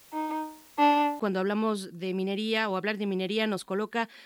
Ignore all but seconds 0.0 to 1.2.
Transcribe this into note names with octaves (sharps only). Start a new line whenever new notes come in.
D#4
D4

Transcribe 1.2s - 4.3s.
Cuando hablamos de minería o hablar de minería nos coloca